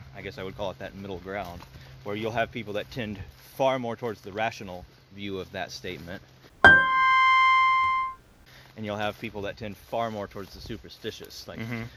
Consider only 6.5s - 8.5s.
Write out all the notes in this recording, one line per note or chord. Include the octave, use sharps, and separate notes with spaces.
C6 G6